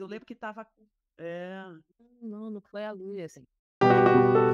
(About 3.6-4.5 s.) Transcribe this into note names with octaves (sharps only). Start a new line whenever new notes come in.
B2 G3 B3 G4
F#4
G4
F#4
B2 G3 B3
A4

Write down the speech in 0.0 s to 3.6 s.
Eu lembro que tava. É. Não, não foi a luz, assim.